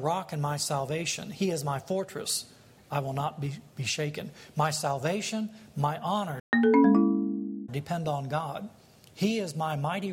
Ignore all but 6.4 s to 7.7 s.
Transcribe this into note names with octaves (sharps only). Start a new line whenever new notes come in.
A#3
A4
C#4
G#3
E4